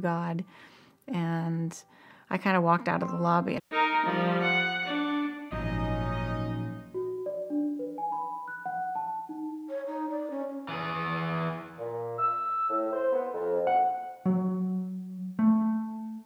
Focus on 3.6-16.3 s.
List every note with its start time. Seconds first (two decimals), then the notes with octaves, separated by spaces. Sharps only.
3.72 D#4 A#4
4.06 F3 G3
4.41 F#5
4.86 D4
5.52 G#1 A#2 F3 F#3 C#4 D#4 D#5
6.94 F#4
7.26 D5
7.50 D4
7.79 B4
7.98 G#5
8.12 B5
8.48 F#6
8.66 F#5
8.95 A5
9.29 D#4
9.69 C#5
9.87 D#4
10.10 D5
10.30 C#4
10.68 E3 G#4
11.79 A#2
12.18 E6
12.70 A2
12.93 C5
13.13 B3
13.34 F2
13.67 F#5
14.26 F#3
15.39 A3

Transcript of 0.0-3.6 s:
God. And I kind of walked out of the lobby